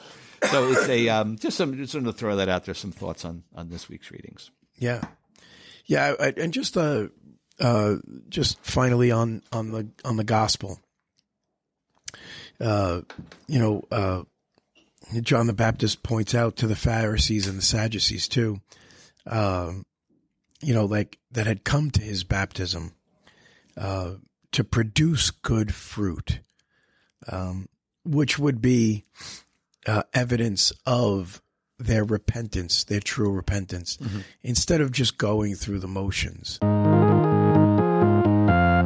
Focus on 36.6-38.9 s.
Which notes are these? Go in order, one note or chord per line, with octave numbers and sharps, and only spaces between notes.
G#2 D#4
D#3
F4
G#4
D#3 F4
G#4
G#2
G#2 D#4
F3 G#4
G#2 F4
G#2 D#4
F2 F5